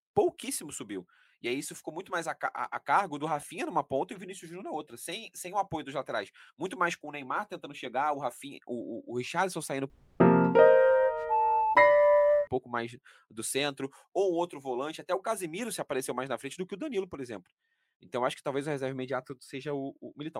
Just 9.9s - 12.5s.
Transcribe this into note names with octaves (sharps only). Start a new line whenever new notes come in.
C3 F3 A#3
A#4 C5 D#5
A5
D5 B5 A#6 C7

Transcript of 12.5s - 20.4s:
pouco mais do centro, ou outro volante, até o Casemiro se apareceu mais na frente do que o Danilo, por exemplo. Então acho que talvez o reserva imediato seja o, o Militão.